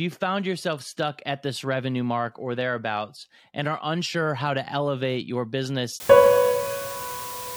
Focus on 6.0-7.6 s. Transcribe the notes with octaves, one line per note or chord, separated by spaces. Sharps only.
B4 C#5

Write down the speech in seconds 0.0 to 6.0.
you found yourself stuck at this revenue mark or thereabouts and are unsure how to elevate your business